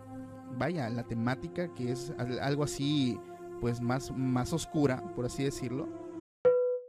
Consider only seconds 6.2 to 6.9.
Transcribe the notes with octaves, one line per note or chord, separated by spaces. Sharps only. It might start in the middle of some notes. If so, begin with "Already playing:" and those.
B4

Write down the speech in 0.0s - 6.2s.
vaya, la temática que es al- algo así, pues más, más oscura, por así decirlo,